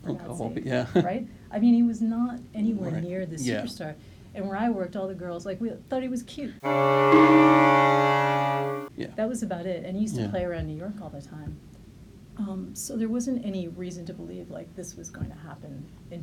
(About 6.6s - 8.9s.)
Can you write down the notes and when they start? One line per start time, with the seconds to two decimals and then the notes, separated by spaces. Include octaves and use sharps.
6.64 C#3 D4
7.12 D#4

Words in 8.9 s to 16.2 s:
Yeah. That was about it. And he used to Yeah. play around New York all the time. Um, so there wasn't any reason to believe like this was going to happen in